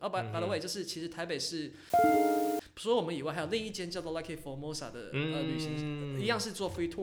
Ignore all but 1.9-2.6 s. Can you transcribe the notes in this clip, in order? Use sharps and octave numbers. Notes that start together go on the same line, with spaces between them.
F5
A4
D#4
D4
G#4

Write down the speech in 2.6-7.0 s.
除了我们以外，还有另一间叫做 Lucky Formosa 的呃旅行，一样是做 free tour。